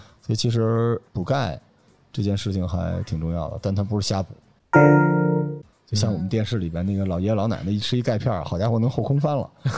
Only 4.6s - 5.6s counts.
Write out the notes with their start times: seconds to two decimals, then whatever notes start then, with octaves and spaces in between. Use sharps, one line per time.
4.73 D3 F3 A#4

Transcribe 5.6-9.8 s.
就像我们电视里边那个老爷爷老奶奶一吃一钙片儿，好家伙能后空翻了，